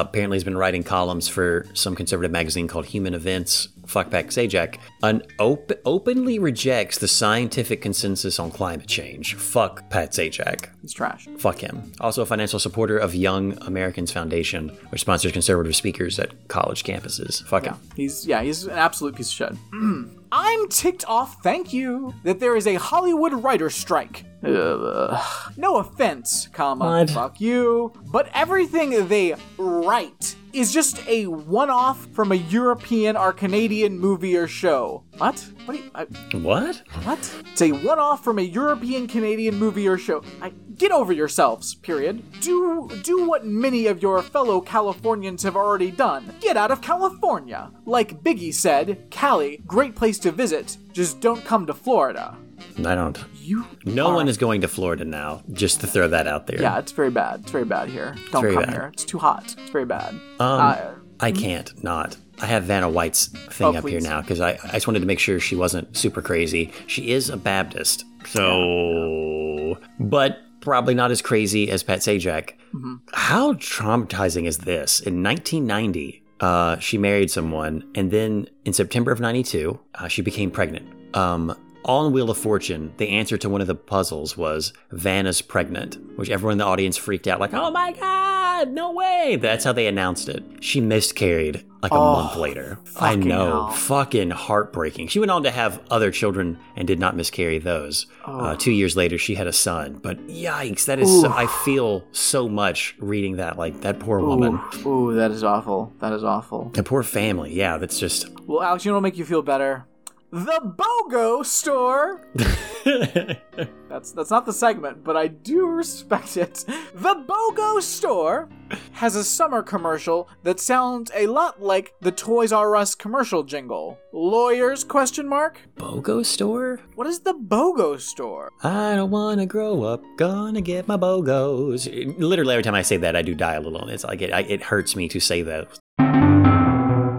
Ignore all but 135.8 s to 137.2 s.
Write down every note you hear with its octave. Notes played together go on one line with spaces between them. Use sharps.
D3 C4
C4
G2 D4
E2 C4
B2
B2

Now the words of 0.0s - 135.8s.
apparently, he's been writing columns for some conservative magazine called Human Events. Fuck Pat Sajak. An op- openly rejects the scientific consensus on climate change. Fuck Pat Sajak. He's trash. Fuck him. Also, a financial supporter of Young America's Foundation, which sponsors conservative speakers at college campuses. Fuck him. He's yeah, he's an absolute piece of shit. I'm ticked off, thank you, that there is a Hollywood writer strike. Ugh. No offense, comma, What? fuck you. But everything they write is just a one-off from a European or Canadian movie or show. What? What you, I, What? what? It's a one-off from a European Canadian movie or show. I, get over yourselves. Period. Do do what many of your fellow Californians have already done. Get out of California. Like Biggie said, Cali, great place to visit. Just don't come to Florida. I don't. You. No are- one is going to Florida now, just to throw that out there. Yeah, it's very bad. It's very bad here. Don't come bad. here. It's too hot. It's very bad. Um, Uh, I can't not. I have Vanna White's thing Oh, up here now because I, I just wanted to make sure she wasn't super crazy. She is a Baptist, so. But probably not as crazy as Pat Sajak. Mm-hmm. How traumatizing is this? In 1990, uh, she married someone, and then in September of 92, uh, she became pregnant. Um, on Wheel of Fortune, the answer to one of the puzzles was Vanna's pregnant, which everyone in the audience freaked out, like, oh my god, no way. That's how they announced it. She miscarried like a month later. I know. hell. Fucking heartbreaking. She went on to have other children and did not miscarry those. Uh, two years later, she had a son. But yikes, that is, so, I feel so much reading that. Like, that poor woman. ooh, ooh, that is awful. That is awful. The poor family. Yeah, that's just. Well, Alex, you know what'll make you feel better? The BOGO store. that's that's not the segment, but I do respect it. The BOGO store has a summer commercial that sounds a lot like the Toys R Us commercial jingle. Lawyers question mark? BOGO store? What is the BOGO store? I don't want to grow up, gonna get my BOGOs. Literally every time I say that, I do die a little. It's like it, I, it hurts me to say those